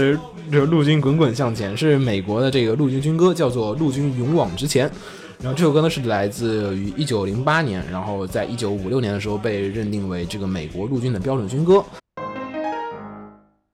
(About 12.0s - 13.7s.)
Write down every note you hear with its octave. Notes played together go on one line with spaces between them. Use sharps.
A#1 G#2 D#3 G#3 C5 C6
C4 C5
D#4 D#5
G#5
A#4 A#5
G#1 G#2 G#3